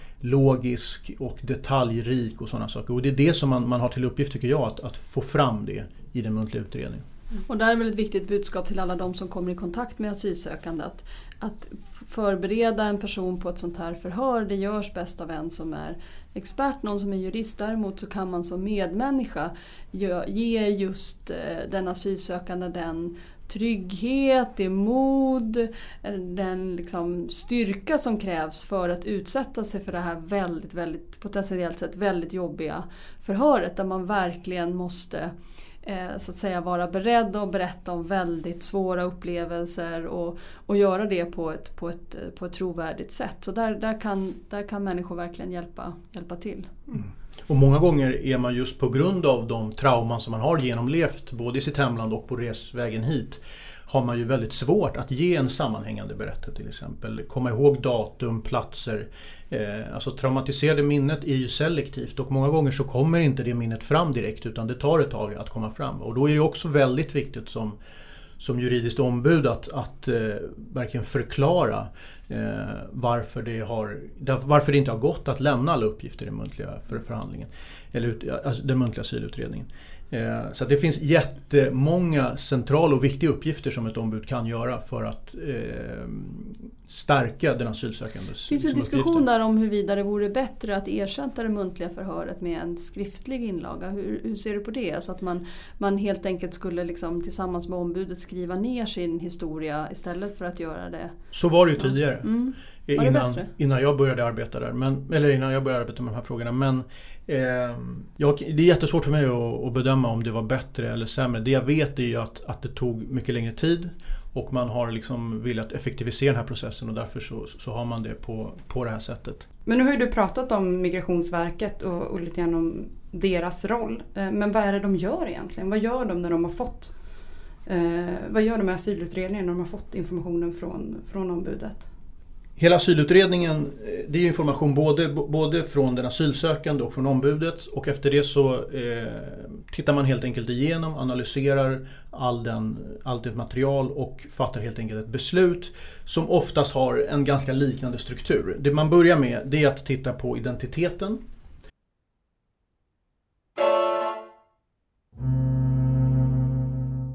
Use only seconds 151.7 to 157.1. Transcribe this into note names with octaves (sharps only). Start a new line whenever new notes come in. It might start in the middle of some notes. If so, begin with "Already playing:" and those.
A3 F4 C#5 D5 E5
A#1 C3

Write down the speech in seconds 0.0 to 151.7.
logisk och detaljrik och sådana saker. Och det är det som man, man har till uppgift tycker jag, att, att få fram det i den muntliga utredningen. Mm. Och där är väl ett viktigt budskap till alla de som kommer i kontakt med asylsökande att, att förbereda en person på ett sånt här förhör det görs bäst av en som är expert, någon som är jurist. Däremot så kan man som medmänniska ge just eh, den asylsökande den trygghet, det är mod, den liksom styrka som krävs för att utsätta sig för det här väldigt, väldigt potentiellt sett väldigt jobbiga förhöret där man verkligen måste eh, så att säga vara beredd att berätta om väldigt svåra upplevelser och, och göra det på ett, på, ett, på ett trovärdigt sätt. Så där, där, kan, där kan människor verkligen hjälpa, hjälpa till. Mm. Och många gånger är man just på grund av de trauman som man har genomlevt både i sitt hemland och på resvägen hit har man ju väldigt svårt att ge en sammanhängande berättelse till exempel. Komma ihåg datum, platser. Eh, alltså traumatiserade minnet är ju selektivt och många gånger så kommer inte det minnet fram direkt utan det tar ett tag att komma fram. Och då är det också väldigt viktigt som som juridiskt ombud att, att eh, verkligen förklara eh, varför, det har, varför det inte har gått att lämna alla uppgifter i den muntliga för förhandlingen. Eller ut, alltså den muntliga asylutredningen. Eh, så det finns jättemånga centrala och viktiga uppgifter som ett ombud kan göra för att eh, stärka den asylsökandes Det finns en diskussion där om huruvida det vore bättre att ersätta det muntliga förhöret med en skriftlig inlaga. Hur, hur ser du på det? Så att man, man helt enkelt skulle liksom tillsammans med ombudet skriva ner sin historia istället för att göra det. Så var det ju tidigare. Mm. Innan, innan jag började arbeta där. Men, eller innan jag började arbeta med de här frågorna. Men Eh, jag, det är jättesvårt för mig att, att, bedöma om det var bättre eller sämre. Det jag vet är ju att, att det tog mycket längre tid och man har liksom velat effektivisera den här processen och därför så, så har man det på, på det här sättet. Men nu har ju du pratat om Migrationsverket och, och lite grann om deras roll. Eh, men vad är det de gör egentligen? Vad gör de när de har fått eh, vad gör de med asylutredningen när de har fått informationen från, från ombudet? Hela asylutredningen, eh, det är information både, både från den asylsökande och från ombudet och efter det så eh, tittar man helt enkelt igenom, analyserar all den, allt det material och fattar helt enkelt ett beslut som oftast har en ganska liknande struktur. Det man börjar med det är att titta på identiteten.